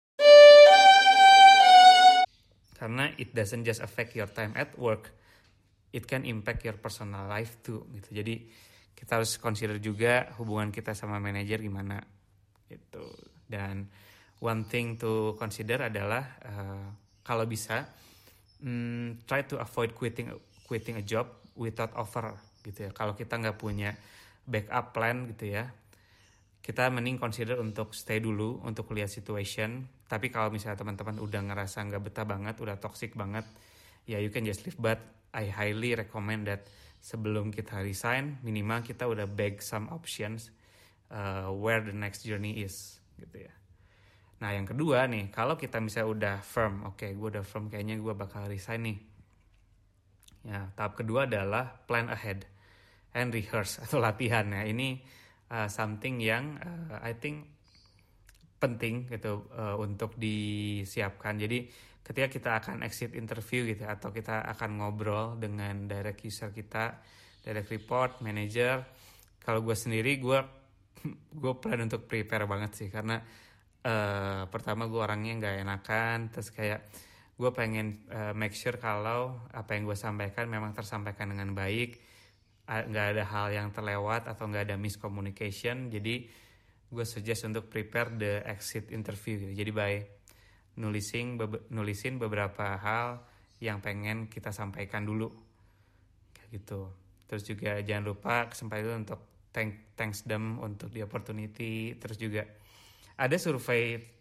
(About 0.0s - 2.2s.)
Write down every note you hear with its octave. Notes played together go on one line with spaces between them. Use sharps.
D5
G5
G5
F#5